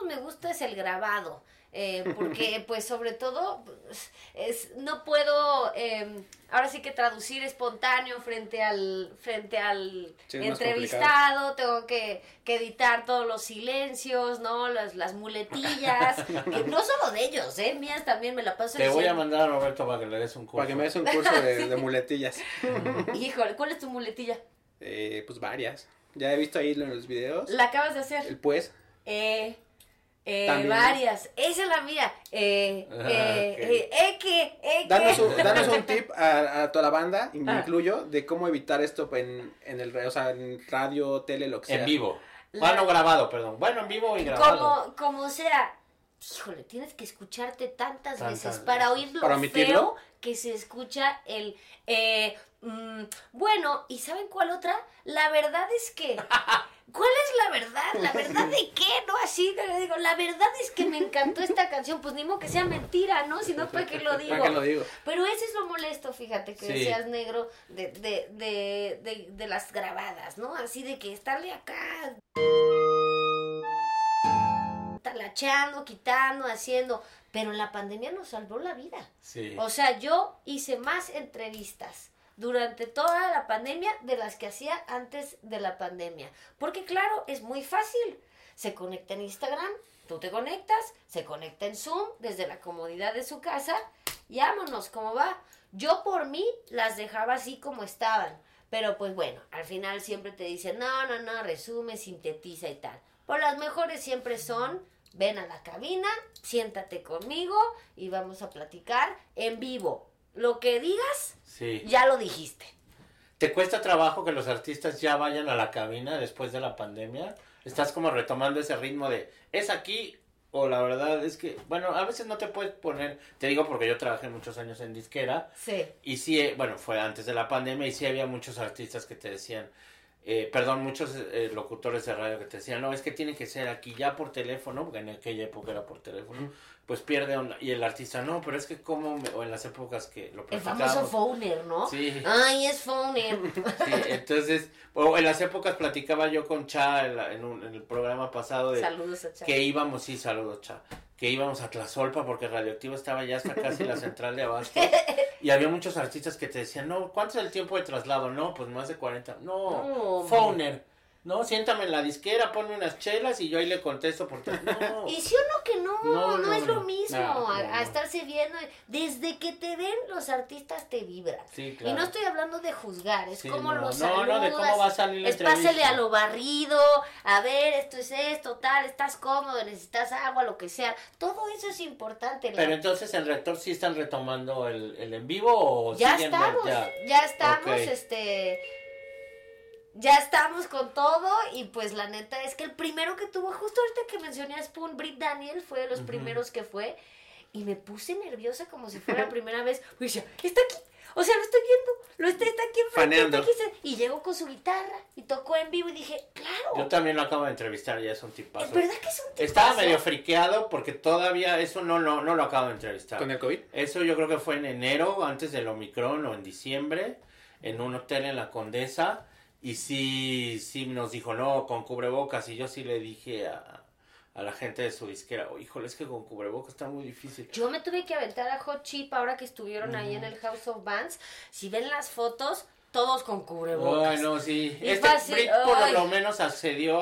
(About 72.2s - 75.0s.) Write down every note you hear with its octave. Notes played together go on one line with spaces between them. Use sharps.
D#3 C6
D#6
A5
F2 G#2 G#5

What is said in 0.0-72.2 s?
me gusta es el grabado. Eh, porque pues sobre todo es, no puedo em, ahora sí que traducir espontáneo frente al frente al entrevistado tengo que, editar todos los silencios no las, las muletillas no solo de ellos eh mías también me la paso te voy a mandar a Roberto para que le des un curso para que me des un curso de, muletillas. Híjole ¿cuál es tu muletilla? Eh, pues varias. Ya he visto ahí en los videos. La acabas de hacer el pues. Eh eh, varias. Esa es la mía. Eh, ah, eh, eh, que, eh, danos, un, danos, un, tip a, toda la banda, me ah. incluyo, de cómo evitar esto en, en el o sea, en radio, tele, lo que sea. En vivo. Bueno, grabado, perdón. Bueno, en vivo y grabado. Como, como sea. Híjole, tienes que escucharte tantas, veces para oír lo ¿Para feo que se escucha el... Eh, mm, bueno, ¿y saben cuál otra? La verdad es que... ¿Cuál es la verdad? ¿La verdad de qué? No, así le digo, la verdad es que me encantó esta canción, pues ni modo que sea mentira, ¿no? Si no, ¿para qué lo digo? lo digo? Pero ese es lo molesto, fíjate, que seas negro de, de, de, de, de las grabadas, ¿no? Así de que estarle acá